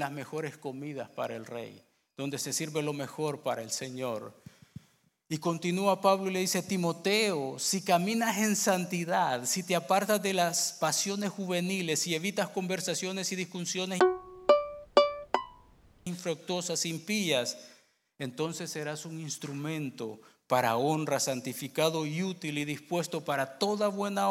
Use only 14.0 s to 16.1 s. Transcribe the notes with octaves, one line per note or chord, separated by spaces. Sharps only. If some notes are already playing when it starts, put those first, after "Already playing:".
F#4
D5
D5
B5